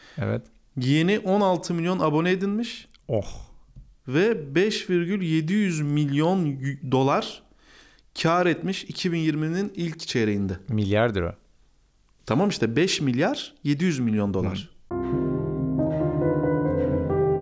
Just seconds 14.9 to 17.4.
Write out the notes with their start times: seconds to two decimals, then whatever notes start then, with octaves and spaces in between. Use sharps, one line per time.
14.91 C2 F4
15.12 C3 D#3
15.35 C2
15.56 C3 D#3
15.78 D#2 D#4
16.00 D3 F4
16.21 D#2 B4
16.43 D3 B4
16.65 F1 C5
16.88 F2 C3 D#3 B4
17.10 F1 G4